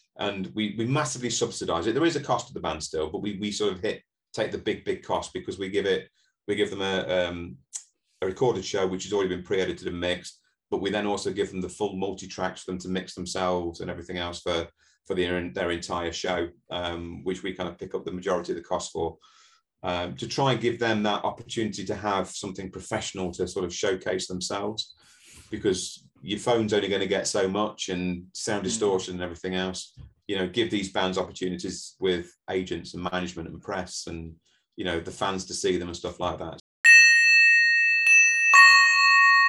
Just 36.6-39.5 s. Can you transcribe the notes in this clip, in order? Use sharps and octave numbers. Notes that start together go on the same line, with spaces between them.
A#6 E7
E7
C#6 A#6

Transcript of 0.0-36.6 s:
and we, we massively subsidize it. There is a cost to the band still, but we, we sort of hit take the big, big cost because we give it we give them a, um, a recorded show which has already been pre-edited and mixed, but we then also give them the full multi-tracks for them to mix themselves and everything else for for their their entire show, um, which we kind of pick up the majority of the cost for. Um, to try and give them that opportunity to have something professional to sort of showcase themselves, because your phone's only going to get so much and sound hmm. distortion and everything else. You know, give these bands opportunities with agents and management and press and you know the fans to see them and stuff like that.